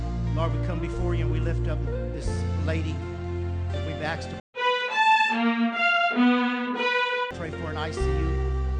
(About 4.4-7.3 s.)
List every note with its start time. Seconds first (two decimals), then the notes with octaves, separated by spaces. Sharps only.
4.57 B4
4.92 A5
5.34 A#3
5.75 F5
6.13 B3
6.77 B4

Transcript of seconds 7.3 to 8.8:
pray for in ICU.